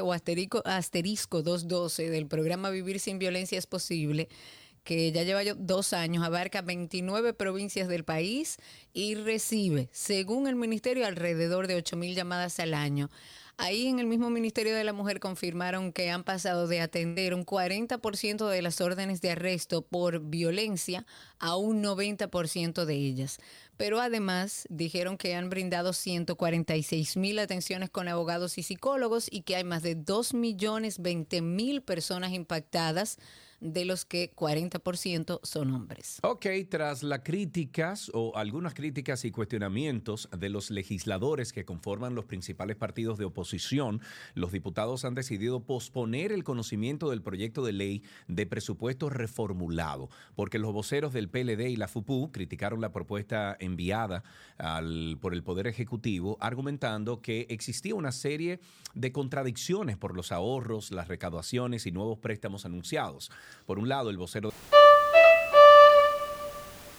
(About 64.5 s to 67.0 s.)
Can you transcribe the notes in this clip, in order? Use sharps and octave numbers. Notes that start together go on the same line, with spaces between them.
D5
E5
D5